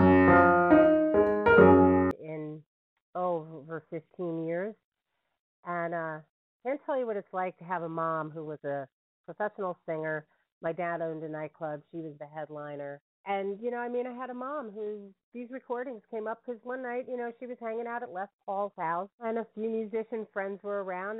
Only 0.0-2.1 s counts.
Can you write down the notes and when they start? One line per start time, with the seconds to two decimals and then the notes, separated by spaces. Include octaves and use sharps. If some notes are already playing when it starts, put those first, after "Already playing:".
Already playing: F#2
0.28 F3
0.71 D#4
1.14 G#3
1.46 A#4
1.57 F#2 G#4